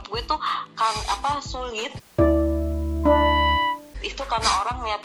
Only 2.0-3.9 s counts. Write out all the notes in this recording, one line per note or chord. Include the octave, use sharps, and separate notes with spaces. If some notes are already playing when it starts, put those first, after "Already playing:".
D2 E4 D5
D4 B5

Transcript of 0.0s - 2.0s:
gue tuh kan apa sulit